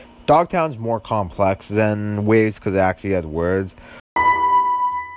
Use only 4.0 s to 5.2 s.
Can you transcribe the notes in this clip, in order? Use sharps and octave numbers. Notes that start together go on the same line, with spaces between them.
B5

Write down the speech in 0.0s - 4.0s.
Dogtown's more complex than Waves because it actually has words.